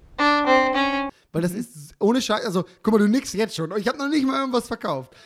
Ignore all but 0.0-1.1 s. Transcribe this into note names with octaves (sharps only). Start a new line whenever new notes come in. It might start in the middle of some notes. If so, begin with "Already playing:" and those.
D4
C4
C#4